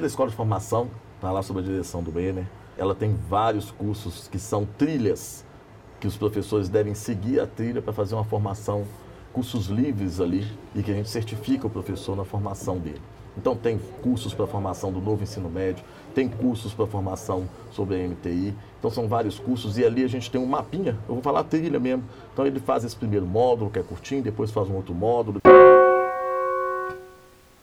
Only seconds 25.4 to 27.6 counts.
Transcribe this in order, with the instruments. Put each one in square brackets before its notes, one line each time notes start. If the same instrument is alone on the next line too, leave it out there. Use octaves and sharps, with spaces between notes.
[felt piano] F#4 C5